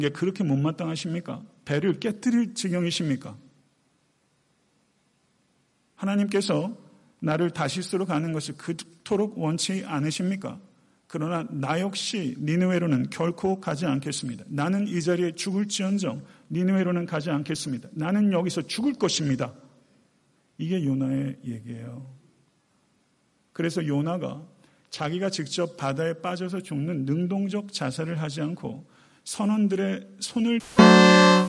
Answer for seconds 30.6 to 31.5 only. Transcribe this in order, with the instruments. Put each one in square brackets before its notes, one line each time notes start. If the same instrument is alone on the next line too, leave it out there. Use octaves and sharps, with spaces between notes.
[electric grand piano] F#3 [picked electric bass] A3 [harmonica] D4 C5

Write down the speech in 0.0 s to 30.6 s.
게 그렇게 못마땅하십니까? 배를 깨뜨릴 지경이십니까? 하나님께서 나를 다시스로 가는 것을 그토록 원치 않으십니까? 그러나 나 역시 니느웨로는 결코 가지 않겠습니다. 나는 이 자리에 죽을지언정 니느웨로는 가지 않겠습니다. 나는 여기서 죽을 것입니다. 이게 요나의 얘기예요. 그래서 요나가 자기가 직접 바다에 빠져서 죽는 능동적 자살을 하지 않고 선원들의 손을